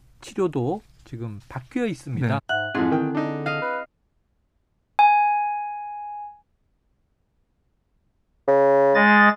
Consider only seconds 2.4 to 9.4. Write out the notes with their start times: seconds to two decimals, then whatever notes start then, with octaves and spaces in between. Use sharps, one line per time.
2.49 G#2 E5 F#5 F#6
2.75 F2 G#2 F3 C4 E4 G#4
2.91 D3 D#3 G5
3.15 D4 D#4
3.46 D#5 F5
3.62 B4
4.99 G#5
8.48 C#3
8.95 G#3 D#5 A6